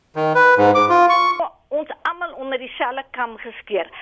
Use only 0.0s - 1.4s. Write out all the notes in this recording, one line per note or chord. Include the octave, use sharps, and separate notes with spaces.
D#3
B4
G#2
D6
F4
C#6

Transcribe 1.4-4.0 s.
ons almal onder dieselfde kam geskeer.